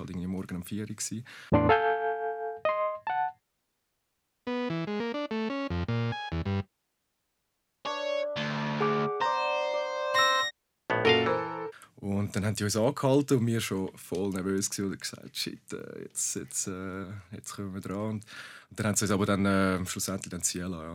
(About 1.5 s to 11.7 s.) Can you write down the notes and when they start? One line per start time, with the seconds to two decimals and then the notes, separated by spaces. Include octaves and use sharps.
1.52 E2 A2 B3 D4 D5 C6
1.69 A4 F5 G#5 G6
2.65 D#5 C6
3.07 F#5 A5
4.47 B3
4.70 E3
4.87 G#3
5.00 A#3
5.14 D4
5.31 A3
5.50 C#4
5.71 F2
5.88 A#2
6.12 G#5
6.32 E2
6.46 G2
7.85 D4 B4 C#5 E5
8.36 D2
8.81 G#4 F#5 D6
9.21 B3 C5 D5 A#5
9.73 D5
10.15 C6 E6 A#6
10.90 A#1 A2 B3
11.05 F#2 A#2 F#4 A4 A#4 D#5 F5
11.26 E3 A#4 C5